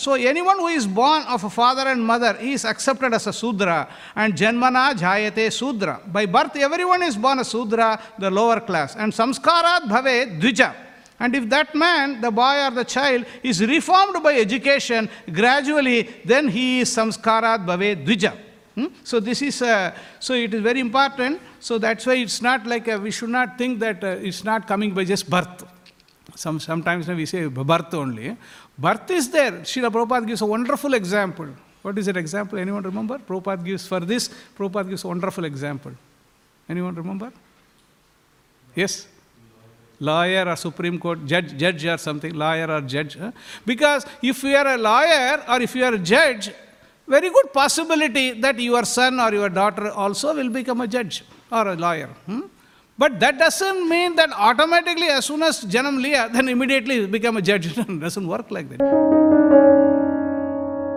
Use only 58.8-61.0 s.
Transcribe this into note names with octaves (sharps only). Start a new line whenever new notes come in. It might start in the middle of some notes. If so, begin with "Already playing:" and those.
Already playing: C#4
D#4
D#4
D4
C#4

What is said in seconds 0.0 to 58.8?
So anyone who is born of a father and mother is accepted as a Sudra. And Janmana Jayate Sudra. By birth, everyone is born a Sudra, the lower class. And Samskarat Bhave Dvija. And if that man, the boy or the child, is reformed by education, gradually, then he is Samskarat Bhave Dvija. Hmm? So this is uh, so it is very important. So that's why it's not like a, we should not think that uh, it's not coming by just birth. Some sometimes we say birth only. Birth is there. Srila Prabhupada gives a wonderful example. What is that example? Anyone remember? Prabhupada gives for this. Prabhupada gives a wonderful example. Anyone remember? Yes. Lawyer or Supreme Court judge, judge or something, lawyer or judge. Because if you are a lawyer or if you are a judge, very good possibility that your son or your daughter also will become a judge or a lawyer. hmm? But that doesn't mean that automatically, as soon as Janam Liya, then immediately become a judge. it doesn't work like that.